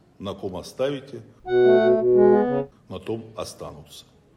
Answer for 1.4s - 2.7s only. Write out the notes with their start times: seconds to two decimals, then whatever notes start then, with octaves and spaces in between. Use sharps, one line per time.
1.47 B2 F#5
1.64 A3
1.80 B2
1.97 B2
2.14 G#3
2.31 B3
2.47 C#3